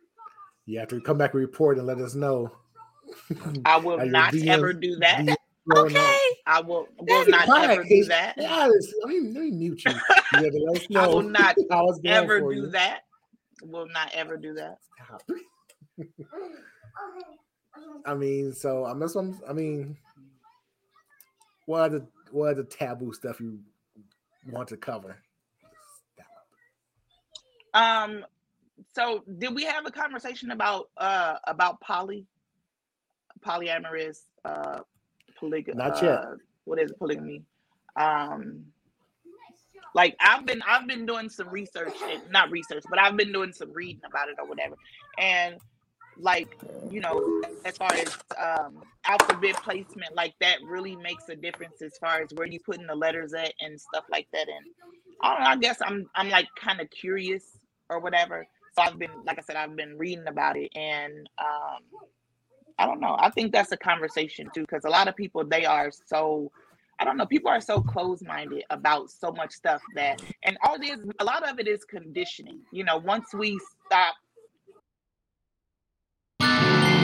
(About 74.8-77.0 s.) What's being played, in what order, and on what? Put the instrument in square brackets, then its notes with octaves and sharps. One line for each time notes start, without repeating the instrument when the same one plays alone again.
[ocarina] B3 [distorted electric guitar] D#4 A4 [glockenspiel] D6 F#6 A6
[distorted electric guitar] D2 F3 [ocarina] F#4
[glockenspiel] C7 G7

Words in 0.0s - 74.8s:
You have to come back and report and let us know. I will not ever do that. Blowing up? Okay. I will will not quiet, ever do that. Yeah, let me, let me mute you. You have to let us I will not it's ever do you. that. Will not ever do that. Stop. I mean, so I'm just, I mean, what are the what are the taboo stuff you want to cover? Um, so did we have a conversation about uh about poly, polyamorous, uh, polygamy? Not yet. Uh, what is polygamy? Um, like I've been I've been doing some research, and, not research, but I've been doing some reading about it or whatever, and like you know, as far as um alphabet placement, like that really makes a difference as far as where you putting the letters at and stuff like that. And I don't know, I guess I'm I'm like kind of curious or whatever. So I've been, like I said, I've been reading about it, and um, I don't know. I think that's a conversation too, because a lot of people they are so, I don't know, people are so close-minded about so much stuff that, and all it is, a lot of it is conditioning. You know, once we stop,